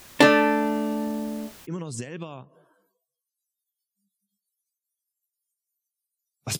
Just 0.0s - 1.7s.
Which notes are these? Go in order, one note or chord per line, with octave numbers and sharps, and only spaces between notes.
A3 D4